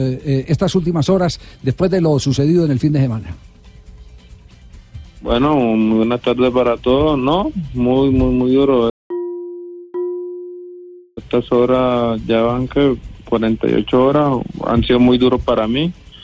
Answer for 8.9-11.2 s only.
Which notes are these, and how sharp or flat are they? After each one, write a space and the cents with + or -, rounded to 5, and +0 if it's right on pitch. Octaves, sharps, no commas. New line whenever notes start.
F4 +10
F4 +35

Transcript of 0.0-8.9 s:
eh, estas últimas horas después de lo sucedido en el fin de semana? Bueno, muy buenas tardes para todos, ¿no? Muy, muy, muy duro.